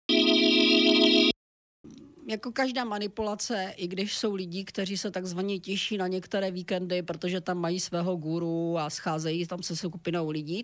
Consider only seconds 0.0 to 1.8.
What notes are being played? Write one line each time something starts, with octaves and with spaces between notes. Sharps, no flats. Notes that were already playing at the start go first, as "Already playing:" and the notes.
A#3 C4 D#4 F4 G#4 E5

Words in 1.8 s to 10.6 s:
jako každá manipulace, i když jsou lidi, kteří se takzvaně těší na některé víkendy, protože tam mají svého guru a scházejí tam se skupinou lidí,